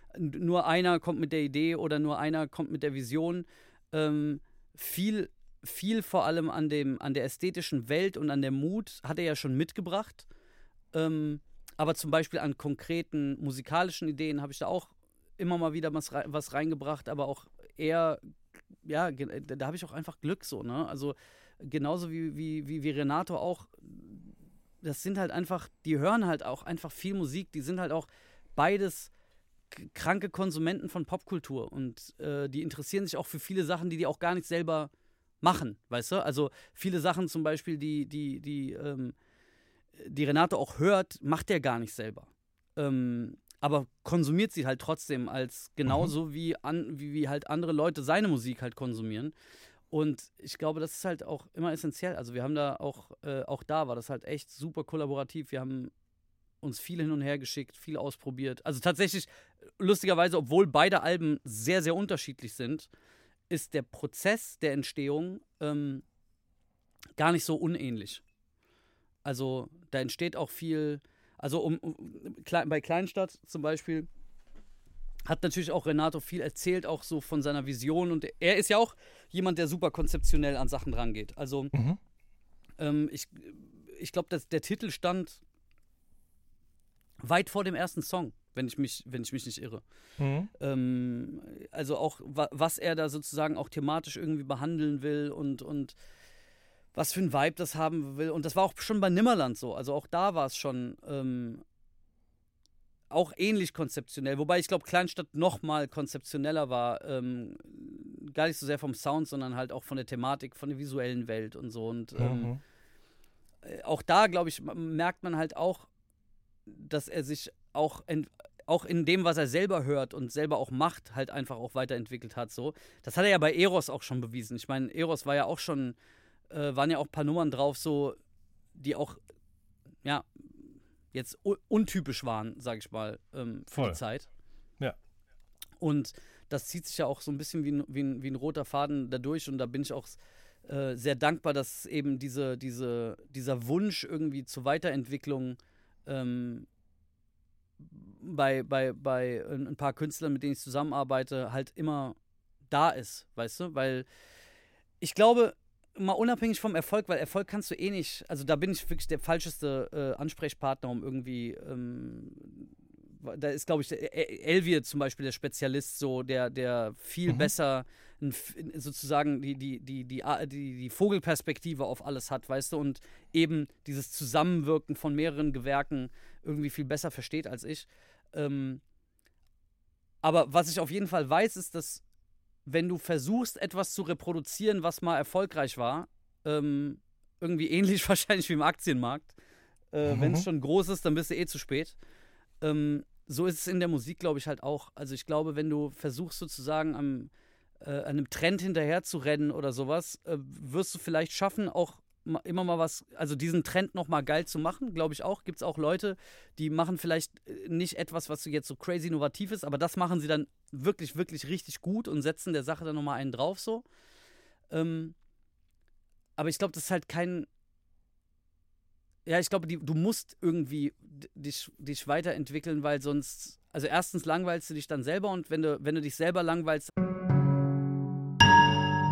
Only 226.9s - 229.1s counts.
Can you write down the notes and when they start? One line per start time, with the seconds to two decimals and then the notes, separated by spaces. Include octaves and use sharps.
226.97 F#3
227.29 C#3 F#3
228.40 G2 D3 F#3 A#5 G#6